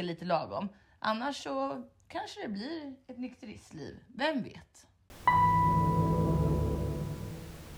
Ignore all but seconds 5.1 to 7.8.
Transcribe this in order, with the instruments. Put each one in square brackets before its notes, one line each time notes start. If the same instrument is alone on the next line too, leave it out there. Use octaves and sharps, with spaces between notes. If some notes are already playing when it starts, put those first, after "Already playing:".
[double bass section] G#1 D2 E3 [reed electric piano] B5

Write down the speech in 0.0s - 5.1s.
lite lagom. Annars så kanske det blir ett nykteristliv. Vem vet?